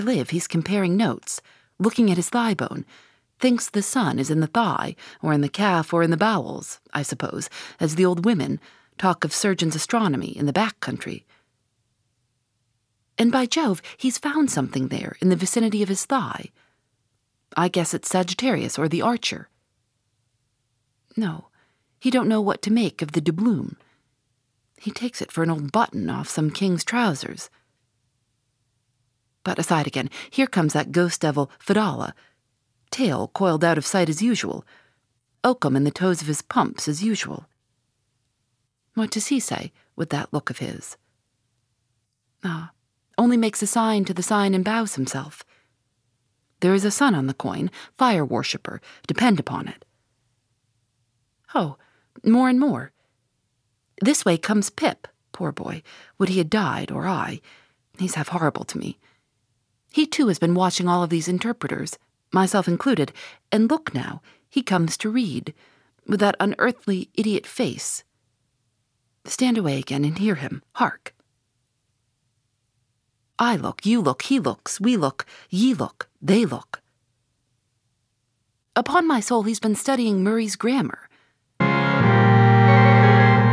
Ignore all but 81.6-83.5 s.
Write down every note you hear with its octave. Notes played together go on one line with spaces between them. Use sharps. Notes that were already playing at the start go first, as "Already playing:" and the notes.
Already playing: C#3 F3 G#3 C5
A#2 G3
C#5
C5
C#5
C5
G#4
C5
A#2